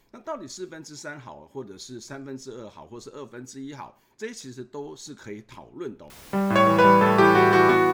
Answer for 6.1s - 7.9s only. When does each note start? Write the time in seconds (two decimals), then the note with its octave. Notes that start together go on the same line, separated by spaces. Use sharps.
6.33 G3
6.50 A2
6.56 C#5
6.67 E3
6.79 B4
6.84 G3
7.01 A2 A4
7.18 E3 G4
7.35 A2 F#4
7.52 E3 F#4
7.69 B3 F#4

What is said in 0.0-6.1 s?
那到底四分之三好，或者是三分之二好，或是二分之一好，这些其实都是可以讨论的。